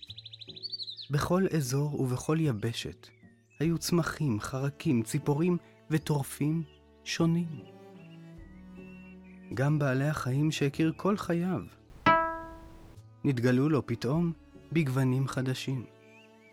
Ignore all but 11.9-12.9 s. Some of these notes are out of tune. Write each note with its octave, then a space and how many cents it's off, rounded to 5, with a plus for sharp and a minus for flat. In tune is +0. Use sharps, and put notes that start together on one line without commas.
E4 -10